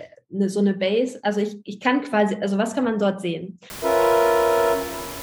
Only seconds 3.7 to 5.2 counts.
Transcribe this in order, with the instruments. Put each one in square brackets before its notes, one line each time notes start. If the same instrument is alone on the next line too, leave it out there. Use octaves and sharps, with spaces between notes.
[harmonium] C#4 F4 A#4 B4 E5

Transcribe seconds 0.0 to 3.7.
ne, so eine Base, also ich, ich kann quasi, also was kann man dort sehen?